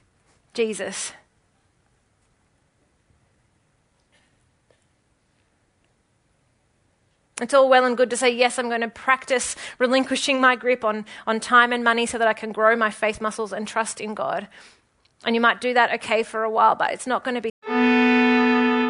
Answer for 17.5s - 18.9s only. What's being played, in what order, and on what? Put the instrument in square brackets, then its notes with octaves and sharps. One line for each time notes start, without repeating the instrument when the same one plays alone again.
[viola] B3 A4